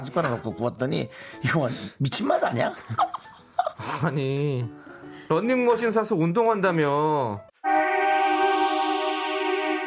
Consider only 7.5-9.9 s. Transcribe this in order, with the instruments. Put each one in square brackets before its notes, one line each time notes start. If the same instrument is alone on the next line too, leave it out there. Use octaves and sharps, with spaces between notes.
[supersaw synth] D#4 F#4 G4 [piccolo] G5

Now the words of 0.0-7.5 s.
숟가락 넣고 구웠더니 이거 미친 맛 아니야? 아니 런닝머신 사서 운동한다며.